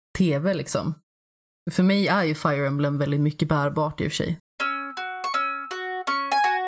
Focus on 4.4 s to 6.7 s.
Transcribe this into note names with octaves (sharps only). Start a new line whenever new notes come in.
C#4 E6
F#4
C#6
C#4 E6
F#4
C#4 C#6
G#5
F#4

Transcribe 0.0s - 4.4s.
tv liksom. För mig är ju Fire Emblem väldigt mycket bärbart i och för sig.